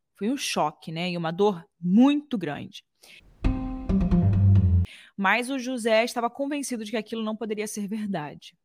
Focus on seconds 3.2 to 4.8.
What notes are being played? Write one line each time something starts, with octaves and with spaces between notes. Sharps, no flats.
C4
G3
F3
F3
G2
G2
F2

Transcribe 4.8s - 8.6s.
Mas o José estava convencido de que aquilo não poderia ser verdade.